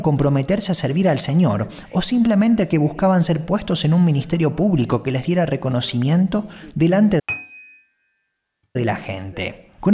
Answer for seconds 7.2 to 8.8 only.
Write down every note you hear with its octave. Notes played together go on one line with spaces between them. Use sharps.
D#7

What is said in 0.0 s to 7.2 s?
comprometerse a servir al Señor o simplemente que buscaban ser puestos en un ministerio público que les diera reconocimiento delante